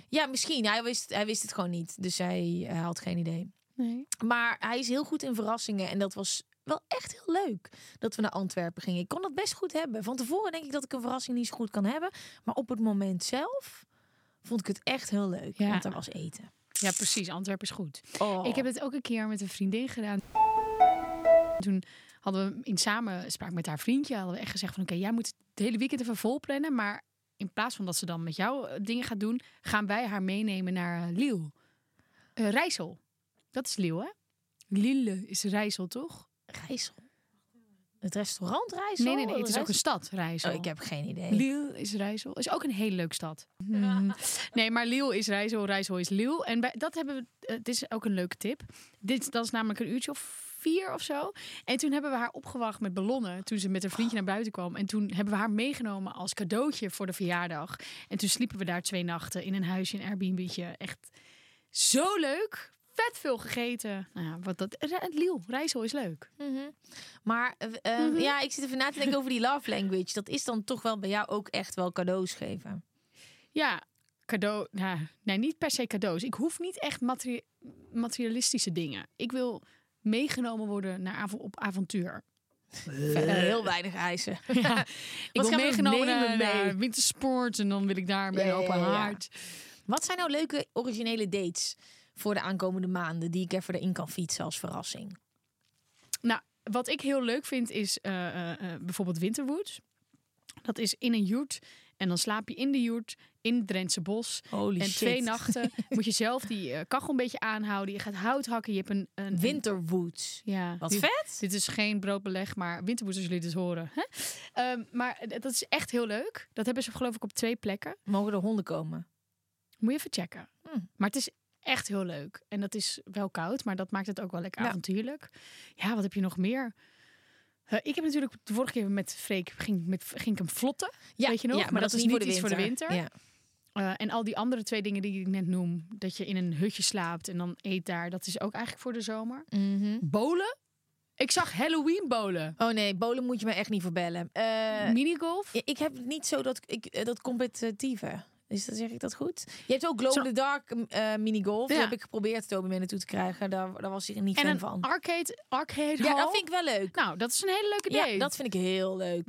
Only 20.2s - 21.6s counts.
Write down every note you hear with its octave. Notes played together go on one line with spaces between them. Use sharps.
A4 A5
A4
E4 F#5
E4
E4 E5